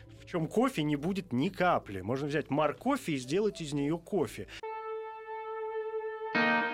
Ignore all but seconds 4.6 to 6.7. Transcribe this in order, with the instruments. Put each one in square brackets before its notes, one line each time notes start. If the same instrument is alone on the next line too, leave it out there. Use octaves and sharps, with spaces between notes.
[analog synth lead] A4
[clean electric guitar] A#3 D#4 [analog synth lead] G6